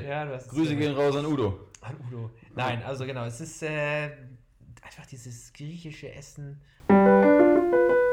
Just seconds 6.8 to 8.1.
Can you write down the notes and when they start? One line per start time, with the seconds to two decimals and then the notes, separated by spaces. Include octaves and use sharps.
6.90 G3
7.06 B4
7.23 D4
7.39 F4
7.56 F4
7.73 B4
7.89 B4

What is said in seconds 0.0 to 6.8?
ja, du hast Grüße gehen raus an Udo. An Udo. Nein, also genau, es ist äh, einfach dieses griechische Essen,